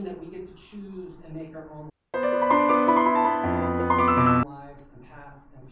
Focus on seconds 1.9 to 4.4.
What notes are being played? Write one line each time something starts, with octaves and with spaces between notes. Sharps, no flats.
B3 C5
D5
B3
B5
D4 C6
B3 D6
E4 B5
C6
E4 B5
A5
B3 B5
F2
B3
B3
C6
B3 D6
E6
B2 D6
E6